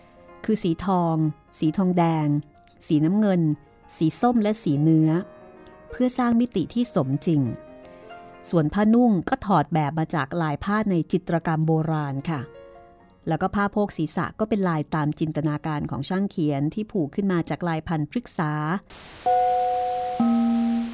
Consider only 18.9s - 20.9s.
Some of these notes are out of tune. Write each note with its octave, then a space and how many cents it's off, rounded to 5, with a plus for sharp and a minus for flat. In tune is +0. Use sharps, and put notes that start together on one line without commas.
B4 +35 F#5 -20
A#3 +0 G5 +0